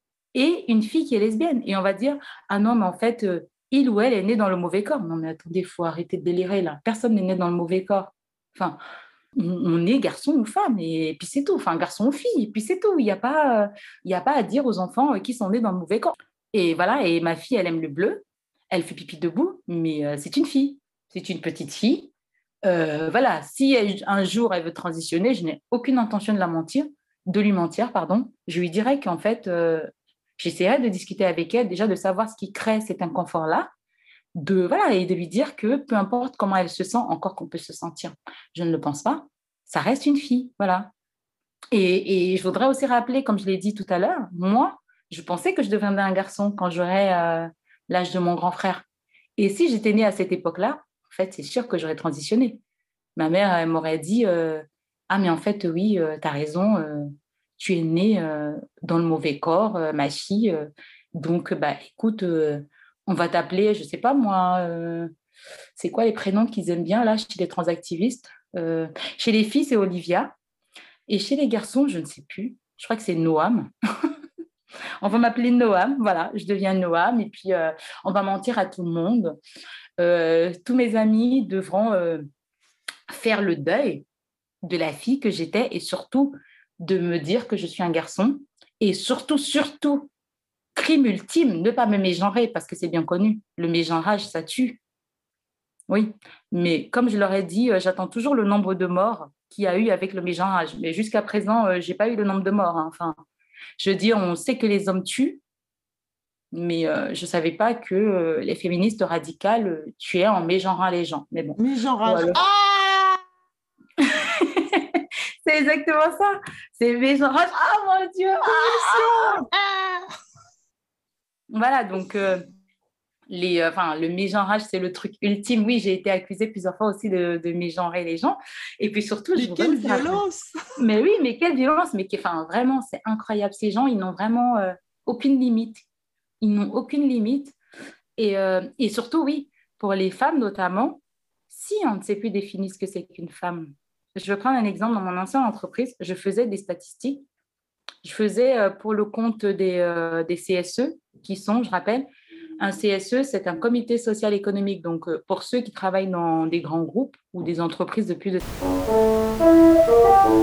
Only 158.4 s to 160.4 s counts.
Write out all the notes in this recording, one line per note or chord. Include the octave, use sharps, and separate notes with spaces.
F#2
A3
E4
E5
A#3
G4
A2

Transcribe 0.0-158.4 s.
et une fille qui est lesbienne. Et on va dire, ah non, mais en fait, euh, il ou elle est né dans le mauvais corps. Non, mais attendez, il faut arrêter de délirer là. Personne n'est né dans le mauvais corps. Enfin, on est garçon ou femme, et puis c'est tout. Enfin, garçon ou fille, et puis c'est tout. Il n'y a, pas, il a pas à dire aux enfants euh, qui sont nés dans le mauvais corps. Et voilà, et ma fille, elle aime le bleu, elle fait pipi debout, mais c'est une fille c'est une petite fille. Euh, voilà, si un jour elle veut transitionner, je n'ai aucune intention de la mentir, de lui mentir, pardon. Je lui dirais qu'en fait, euh, j'essaierai de discuter avec elle, déjà de savoir ce qui crée cet inconfort-là, de voilà et de lui dire que peu importe comment elle se sent, encore qu'on peut se sentir, je ne le pense pas, ça reste une fille, voilà. Et, je voudrais aussi rappeler, comme je l'ai dit tout à l'heure, moi, je pensais que je deviendrais un garçon quand j'aurais euh, l'âge de mon grand frère. Et si j'étais née à cette époque-là, fait, c'est sûr que j'aurais transitionné. Ma mère, elle m'aurait dit euh, Ah, mais en fait, oui, euh, tu as raison, euh, tu es née dans le mauvais corps, ma fille. donc, bah, écoute, on va t'appeler, je ne sais pas moi, c'est quoi les prénoms qu'ils aiment bien là chez les transactivistes Chez les filles, c'est Olivia. Et chez les garçons, je ne sais plus. Je crois que c'est Noam. on va m'appeler Noam, voilà, je deviens Noam et puis on va mentir à tout le monde. Euh, tous mes amis devront euh, faire le deuil de la fille que j'étais et surtout de me dire que je suis un garçon. Et surtout, surtout, crime ultime, ne pas me mégenrer parce que c'est bien connu. Le mégenrage, ça tue. Oui, mais comme je leur ai dit, euh, j'attends toujours le nombre de morts qu'il y a eu avec le mégenrage. Mais jusqu'à présent, je n'ai pas eu le nombre de morts. Hein. Enfin, je veux dire, on sait que les hommes tuent, mais euh, je ne savais pas que euh, les féministes radicales euh, tuaient en mégenrant les gens. Mais bon. Mégenrage. Ah c'est exactement ça. C'est mégenrage. Ah mon Dieu. Ah, ah voilà, donc les, enfin, le mégenrage, c'est le truc ultime. Oui, j'ai été accusée plusieurs fois aussi de, de mégenrer les gens. Et puis surtout, mais quelle violence Mais oui, mais quelle violence Mais enfin, vraiment, c'est incroyable. Ces gens, ils n'ont vraiment aucune limite ils n'ont aucune limite. Euh, et, surtout, oui, pour les femmes notamment, si on ne sait plus définir ce que c'est qu'une femme. Je vais prendre un exemple. Dans mon ancienne entreprise, je faisais des statistiques. Je faisais euh, pour le compte des, euh, CSE, qui sont, je rappelle, un CSE, c'est un comité social économique. Donc, pour ceux qui travaillent dans des grands groupes ou des entreprises de plus de